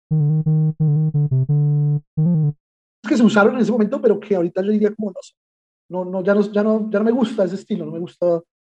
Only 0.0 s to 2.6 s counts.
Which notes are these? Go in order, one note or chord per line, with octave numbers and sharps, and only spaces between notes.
D#3
D3
D#3
D#3
D#3
D3
D#3
D3
C3
D3
D#3
F3
D#3
D3